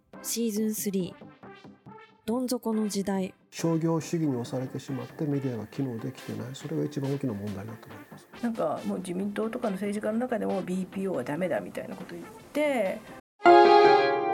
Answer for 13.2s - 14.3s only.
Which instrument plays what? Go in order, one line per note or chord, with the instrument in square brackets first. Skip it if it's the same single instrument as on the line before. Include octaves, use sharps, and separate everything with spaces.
[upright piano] F4 F5 [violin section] G#4 C#5 G#5
[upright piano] G4 G5
G4 G5